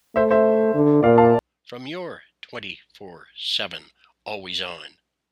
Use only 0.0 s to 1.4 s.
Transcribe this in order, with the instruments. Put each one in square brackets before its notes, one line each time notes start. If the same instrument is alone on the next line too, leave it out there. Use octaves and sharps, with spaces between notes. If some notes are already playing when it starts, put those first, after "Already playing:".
[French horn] A3 [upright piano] C5 E5
[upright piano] C5 E5
[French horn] D3
[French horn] A#2 [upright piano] D5 F5
[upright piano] F5 A5